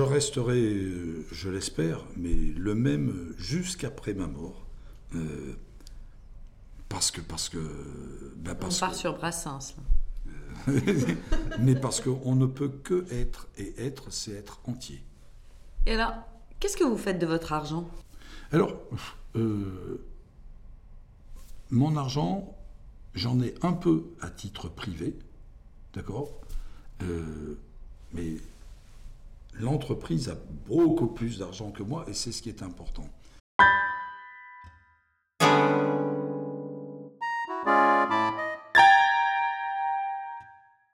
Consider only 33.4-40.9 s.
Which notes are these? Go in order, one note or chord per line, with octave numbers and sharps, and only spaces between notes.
B5 G6 A6
D3 G3 G#3 B3 C#4 G#4
A#5
E4 F#4
G#3 C#4 F4 G#4 D5
A2 E4 A5 B5 D6
D#5
G5 A#5 G#6 A6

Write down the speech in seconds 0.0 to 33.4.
resterai, euh, je l'espère, mais le même jusqu'après ma mort. Euh, parce que. Parce que. ben On part que- sur Brassens. là. mais parce qu'on ne peut que être. Et être, c'est être entier. Et alors, qu'est-ce que vous faites de votre argent? Alors, mon argent, j'en ai un peu à titre privé, d'accord? Mais l'entreprise a beaucoup plus d'argent que moi et c'est ce qui est important.